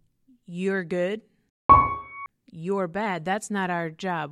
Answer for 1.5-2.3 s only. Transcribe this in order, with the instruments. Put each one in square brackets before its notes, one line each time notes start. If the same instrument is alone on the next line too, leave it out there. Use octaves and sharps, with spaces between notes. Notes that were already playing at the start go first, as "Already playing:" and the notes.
[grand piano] C#6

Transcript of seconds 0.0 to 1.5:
you're good